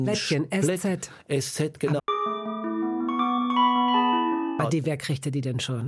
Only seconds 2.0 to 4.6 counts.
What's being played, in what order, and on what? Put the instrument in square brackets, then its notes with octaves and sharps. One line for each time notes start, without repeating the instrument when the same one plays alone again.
[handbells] G#4 D6
A3
A3
E4
B3
B3
C#6
B3 D6
B3
C#6
B3 B5
B3
B5
G#4 A5
E4
C#4